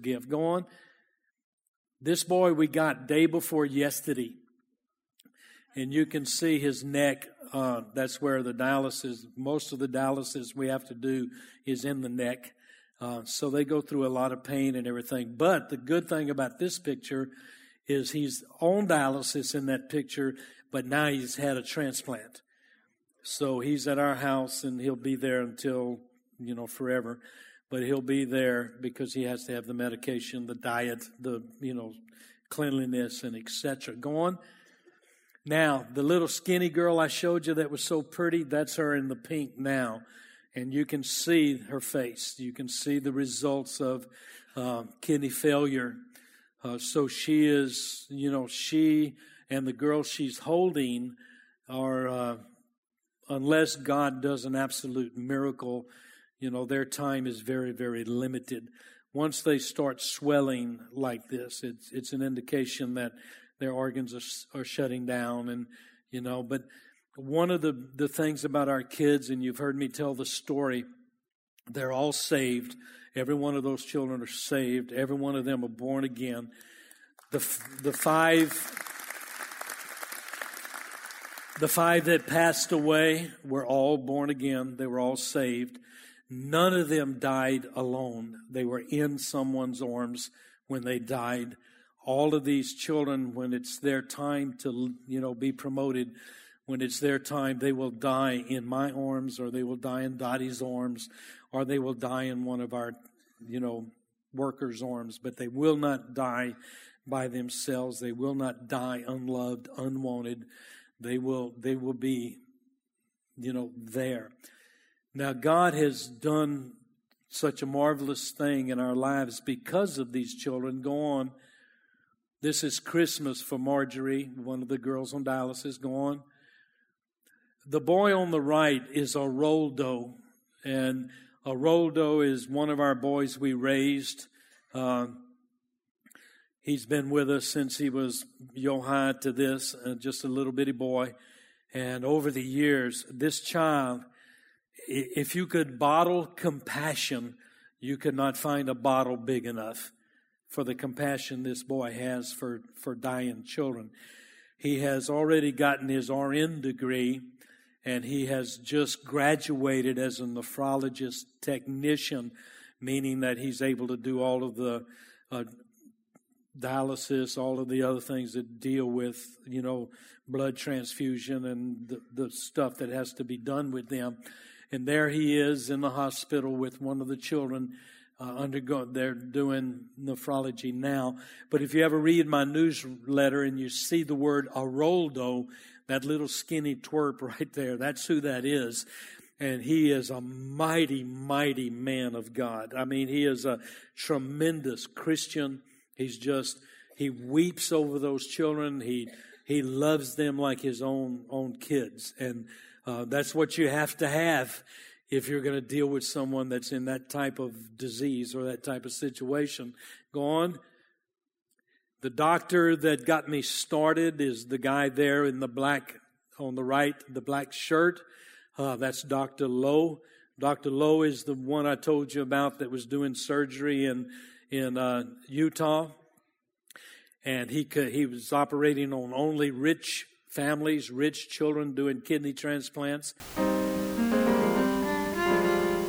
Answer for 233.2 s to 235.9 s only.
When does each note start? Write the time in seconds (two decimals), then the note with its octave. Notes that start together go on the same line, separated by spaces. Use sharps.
233.36 G3 C4 D#4
233.96 A#3
234.12 G#3 C4
234.26 G3 A#3
234.41 F3 G#3
234.55 G3 C4
234.85 D4
235.16 F4
235.26 G3
235.30 F3 G#3
235.45 G3 F4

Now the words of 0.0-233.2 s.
gift. Go on. This boy we got day before yesterday. And you can see his neck. Uh, that's where the dialysis, most of the dialysis we have to do is in the neck. Uh, so they go through a lot of pain and everything. But the good thing about this picture is he's on dialysis in that picture, but now he's had a transplant. So he's at our house and he'll be there until, you know, forever. But he'll be there because he has to have the medication, the diet, the, you know, cleanliness and etc. Go on. Now, the little skinny girl I showed you that was so pretty, that's her in the pink now. And you can see her face. You can see the results of uh, kidney failure. Uh, so she is, you know, she and the girl she's holding are uh, unless God does an absolute miracle, you know, their time is very, very limited. Once they start swelling like this, it's, it's an indication that their organs are, are shutting down and, you know, but one of the, the things about our kids, and you've heard me tell the story, they're all saved. Every one of those children are saved. Every one of them are born again. The, the five the five that passed away were all born again. They were all saved. None of them died alone. They were in someone's arms when they died. All of these children, when it's their time to, you know, be promoted, when it's their time, they will die in my arms or they will die in Dottie's arms or they will die in one of our, you know, workers' arms, but they will not die by themselves. They will not die unloved, unwanted. They will, they will be, you know, there. Now, God has done such a marvelous thing in our lives because of these children. Go on. This is Christmas for Marjorie, one of the girls on dialysis. Go on. The boy on the right is Aroldo, and Aroldo is one of our boys we raised. Uh, He's been with us since he was Yohai to this, uh, just a little bitty boy. And over the years, this child, if you could bottle compassion, you could not find a bottle big enough for the compassion this boy has for, for dying children. He has already gotten his RN degree and he has just graduated as a nephrologist technician, meaning that he's able to do all of the uh, dialysis, all of the other things that deal with, you know, blood transfusion and the, the stuff that has to be done with them. And there he is in the hospital with one of the children uh, undergoing, they're doing nephrology now. But if you ever read my newsletter and you see the word Aroldo, that little skinny twerp right there, that's who that is. And he is a mighty, mighty man of God. I mean, he is a tremendous Christian He's just, he weeps over those children. He, he loves them like his own, own kids. And, uh, that's what you have to have if you're going to deal with someone that's in that type of disease or that type of situation. Go on. The doctor that got me started is the guy there in the black, on the right, the black shirt. Uh, that's Dr. Lou. Dr. Lou is the one I told you about that was doing surgery and in uh, Utah, and he could, he was operating on only rich families, rich children doing kidney transplants.